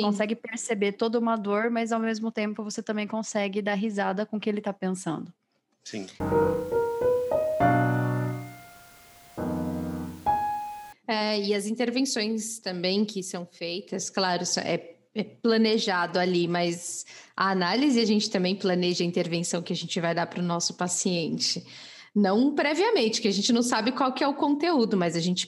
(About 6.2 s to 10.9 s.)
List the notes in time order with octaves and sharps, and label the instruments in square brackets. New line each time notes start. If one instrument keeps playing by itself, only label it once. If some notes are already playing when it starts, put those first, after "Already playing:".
Already playing: [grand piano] F#1 F#2 D#3 G#3
[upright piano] A#4
B4
A#4
B4
D#5
[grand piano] B2 F#3 D4 F#4 [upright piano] F5
[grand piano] F2 D#3 G#3 B3
[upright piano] G#5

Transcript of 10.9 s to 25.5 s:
É, e as intervenções também que são feitas, claro, é, é planejado ali, mas a análise a gente também planeja a intervenção que a gente vai dar para o nosso paciente. Não previamente, que a gente não sabe qual que é o conteúdo, mas a gente